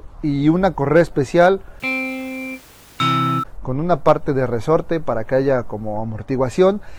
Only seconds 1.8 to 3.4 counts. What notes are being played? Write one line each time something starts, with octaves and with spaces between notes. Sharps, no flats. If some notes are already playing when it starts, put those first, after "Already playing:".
C4
C3 E3 E6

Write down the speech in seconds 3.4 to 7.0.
con una parte de resorte para que haya como amortiguación.